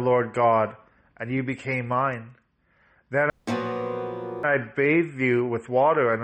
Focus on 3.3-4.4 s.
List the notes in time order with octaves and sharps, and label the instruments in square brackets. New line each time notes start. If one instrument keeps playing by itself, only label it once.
[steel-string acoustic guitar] A#2 F3 F#3 A#3 B3